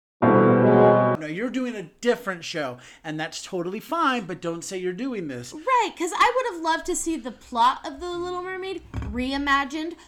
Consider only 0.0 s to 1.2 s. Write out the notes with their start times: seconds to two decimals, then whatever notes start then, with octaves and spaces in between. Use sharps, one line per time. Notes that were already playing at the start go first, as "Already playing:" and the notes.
0.22 B2 D3 E3 G3 C4 E4
0.62 F#3 G#3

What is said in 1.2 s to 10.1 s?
No, you're doing a different show, and that's totally fine. But don't say you're doing this. Right, because I would have loved to see the plot of The Little Mermaid reimagined